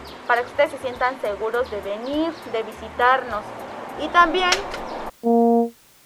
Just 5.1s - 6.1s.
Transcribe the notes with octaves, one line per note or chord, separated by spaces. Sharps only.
A#3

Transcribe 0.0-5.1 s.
para que ustedes se sientan seguros de venir, de visitarnos. Y también